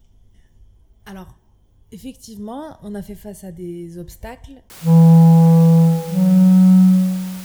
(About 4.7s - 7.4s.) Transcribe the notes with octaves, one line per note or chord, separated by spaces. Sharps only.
E3
F#3